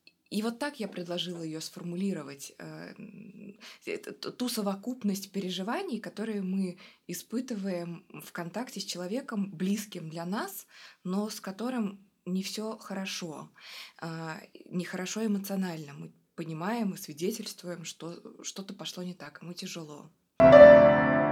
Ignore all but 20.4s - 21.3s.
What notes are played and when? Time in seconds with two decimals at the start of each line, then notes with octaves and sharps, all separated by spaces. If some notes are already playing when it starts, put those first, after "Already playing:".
Already playing: D2 C3 F3 E5
20.52 D5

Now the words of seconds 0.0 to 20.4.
и вот так я предложила ее сформулировать, ту совокупность переживаний, которые мы испытываем в контакте с человеком, близким для нас, но с которым не все хорошо, э, не хорошо эмоционально. Мы понимаем и свидетельствуем, что что-то пошло не так, ему тяжело.